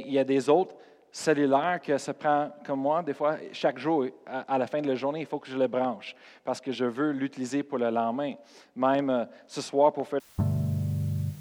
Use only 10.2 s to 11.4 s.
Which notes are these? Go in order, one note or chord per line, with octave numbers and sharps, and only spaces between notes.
G2 B2 D3 A3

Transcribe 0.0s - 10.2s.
il y a des autres cellulaire que ça prend, comme moi, des fois, chaque jour, à, la fin de la journée, il faut que je le branche parce que je veux l'utiliser pour le lendemain. Même euh, ce soir, pour faire